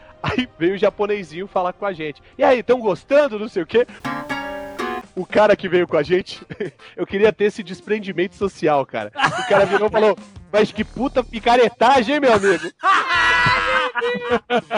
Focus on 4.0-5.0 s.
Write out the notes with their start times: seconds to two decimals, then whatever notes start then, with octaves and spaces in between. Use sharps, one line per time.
4.04 D3 A#3 C4 C#4
4.29 G3 C#4 C#5 A#5
4.79 A#3 B3 F4 F#4 G#4